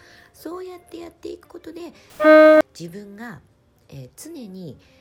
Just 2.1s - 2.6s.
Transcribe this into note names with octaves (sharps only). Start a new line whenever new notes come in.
D#4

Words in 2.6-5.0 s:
自分が、えー、常に